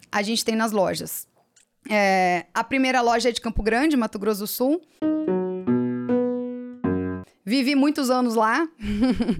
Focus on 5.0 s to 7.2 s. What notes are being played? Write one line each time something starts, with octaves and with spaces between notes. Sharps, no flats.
D#4
F#3
B2
B3
F#2